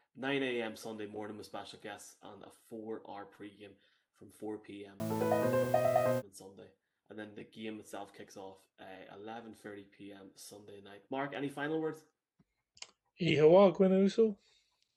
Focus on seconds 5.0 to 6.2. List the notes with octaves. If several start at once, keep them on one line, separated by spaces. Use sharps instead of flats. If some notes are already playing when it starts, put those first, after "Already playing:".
Already playing: A2 E3
A4
B4
D#5
B2 C5
C5
C5
D#5
E5
D#5
B2 C5